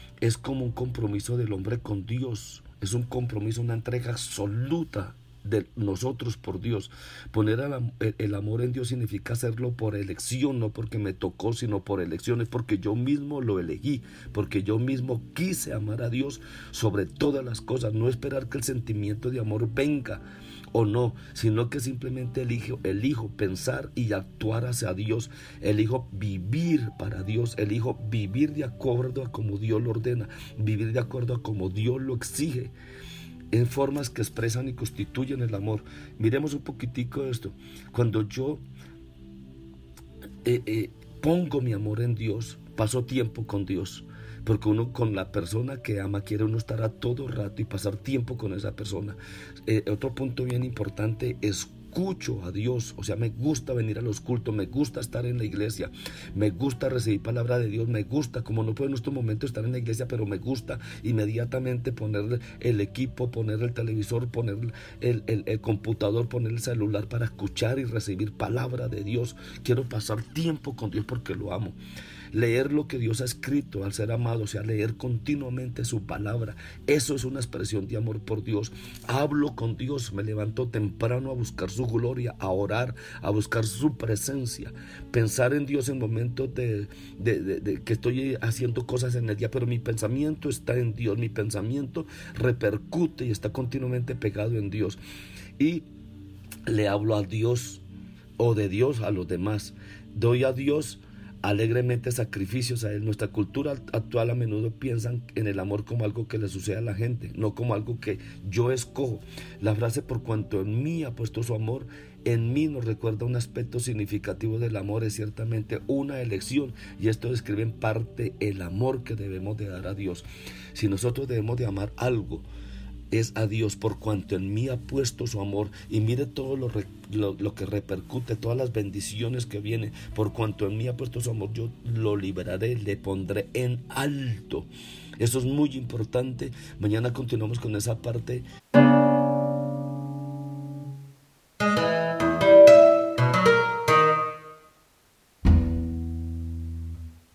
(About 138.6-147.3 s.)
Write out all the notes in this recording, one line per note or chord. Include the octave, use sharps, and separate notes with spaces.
C#3 B3 D4
G#3
E3
E2
G3
E5
B2
F#3
A#4
D#3
E2 B3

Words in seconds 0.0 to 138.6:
es como un compromiso del hombre con Dios. Es un compromiso, una entrega absoluta de nosotros por Dios. Poner el, amor en Dios significa hacerlo por elección, no porque me tocó, sino por elección. Es porque yo mismo lo elegí, porque yo mismo quise amar a Dios sobre todas las cosas. No esperar que el sentimiento de amor venga o no, sino que simplemente elijo, elijo pensar y actuar hacia Dios, elijo vivir para Dios, elijo vivir de acuerdo a como Dios lo ordena, vivir de acuerdo a como Dios lo exige en formas que expresan y constituyen el amor. Miremos un poquitico esto. Cuando yo eh, eh, pongo mi amor en Dios, paso tiempo con Dios. Porque uno con la persona que ama quiere uno estar a todo rato y pasar tiempo con esa persona. Eh, otro punto bien importante es escucho a Dios, o sea, me gusta venir a los cultos, me gusta estar en la iglesia, me gusta recibir palabra de Dios, me gusta, como no puedo en estos momentos estar en la iglesia, pero me gusta inmediatamente poner el equipo, poner el televisor, poner el, el computador, poner el celular para escuchar y recibir palabra de Dios. Quiero pasar tiempo con Dios porque lo amo leer lo que Dios ha escrito al ser amado, o sea, leer continuamente su palabra. Eso es una expresión de amor por Dios. Hablo con Dios, me levanto temprano a buscar su gloria, a orar, a buscar su presencia. Pensar en Dios en momentos de, que estoy haciendo cosas en el día, pero mi pensamiento está en Dios, mi pensamiento repercute y está continuamente pegado en Dios. Y le hablo a Dios o de Dios a los demás. Doy a Dios alegremente sacrificios a Él. Nuestra cultura actual a menudo piensan en el amor como algo que le sucede a la gente, no como algo que yo escojo. La frase por cuanto en mí ha puesto su amor, en mí nos recuerda un aspecto significativo del amor, es ciertamente una elección y esto describe en parte el amor que debemos de dar a Dios. Si nosotros debemos de amar algo, es a Dios por cuanto en mí ha puesto su amor y mire todo lo, lo, que repercute, todas las bendiciones que vienen, por cuanto en mí ha puesto su amor, yo lo liberaré, le pondré en alto. Eso es muy importante. Mañana continuamos con esa parte.